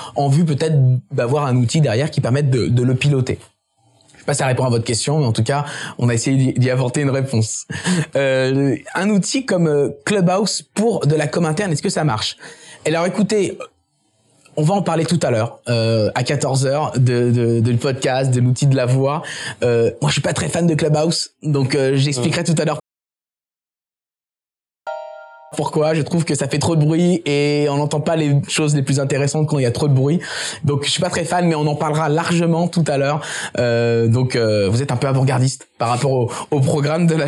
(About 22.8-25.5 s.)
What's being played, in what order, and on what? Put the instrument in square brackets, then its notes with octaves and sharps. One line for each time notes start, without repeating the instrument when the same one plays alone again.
[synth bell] D#5 E5 G5 A#5 F6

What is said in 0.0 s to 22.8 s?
en vue peut-être d'avoir un outil derrière qui permette de, de le piloter. Pas si ça répond à votre question, mais en tout cas, on a essayé d'y- apporter une réponse. Euh, un outil comme euh, Clubhouse pour de la com interne, est-ce que ça marche? Alors écoutez, on va en parler tout à l'heure, euh, à 14h, de, de, de le podcast, de l'outil de la voix. Euh, moi, je suis pas très fan de Clubhouse, donc euh, j'expliquerai tout à l'heure